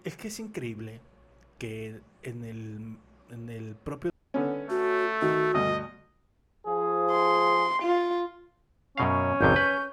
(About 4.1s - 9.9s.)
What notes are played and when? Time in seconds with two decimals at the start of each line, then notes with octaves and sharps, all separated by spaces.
4.34 D3 B3 C#4
4.70 A3 F#4
5.22 D#3 F#4
5.54 D2 G2 B2 D#5
6.66 F3 G#4
7.11 C6
7.83 F4
8.97 F#2 B2 C#4 F5
9.41 G#1 F2 C3 G6
9.56 B4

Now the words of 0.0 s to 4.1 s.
es que es increíble que en el, en el propio